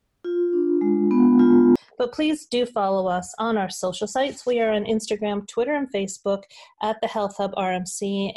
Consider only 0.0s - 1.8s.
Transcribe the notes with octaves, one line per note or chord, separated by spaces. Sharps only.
F4
D4
G#3
B3
F4